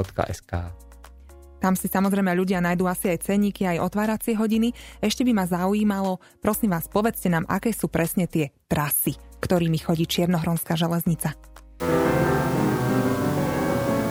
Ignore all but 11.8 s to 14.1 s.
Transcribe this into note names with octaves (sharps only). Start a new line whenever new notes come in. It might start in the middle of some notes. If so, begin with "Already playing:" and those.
Already playing: F2 B4
C3 E3
D2 C5
C3 F3
C3
D#3 G#3 B3
B2
G3 C4
G2
D3 F#3
E2 C#5
C5
C3 D#3 C#5
A#2
F3 A3 C#4